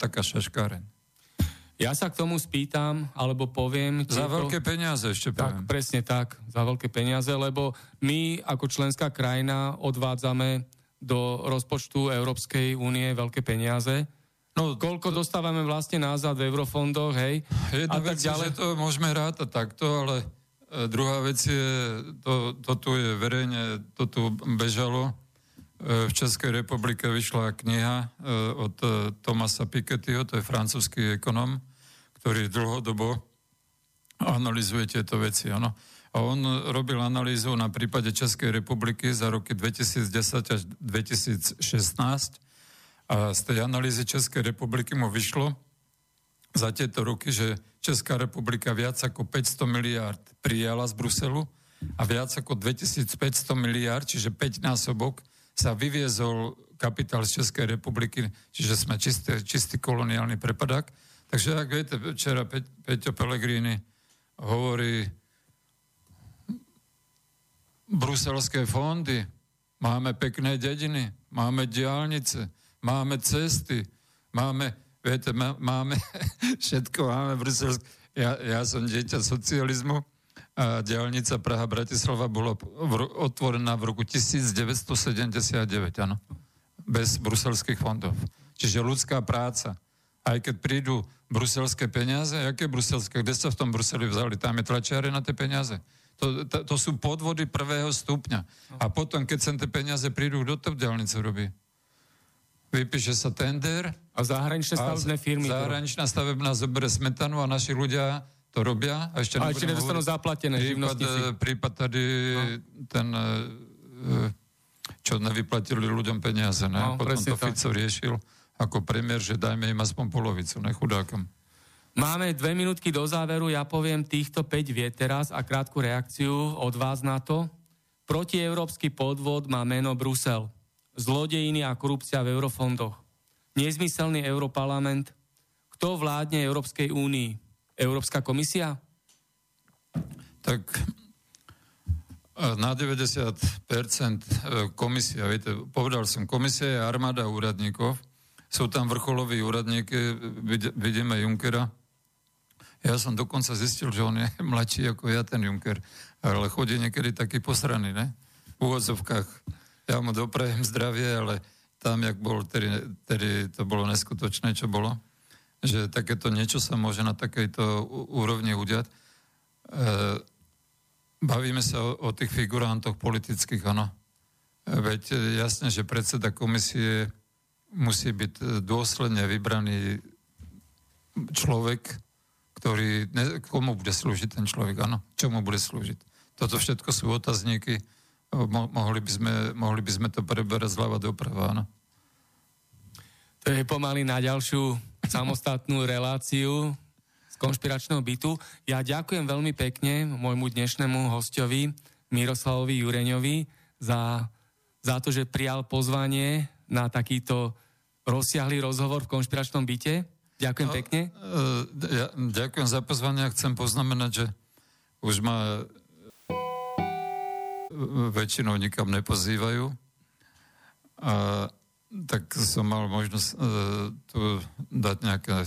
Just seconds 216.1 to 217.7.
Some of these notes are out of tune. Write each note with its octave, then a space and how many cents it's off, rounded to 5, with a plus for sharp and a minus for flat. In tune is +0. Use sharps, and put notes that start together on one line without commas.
B4 +30 F#5 +20
G4 +0 F#5 +0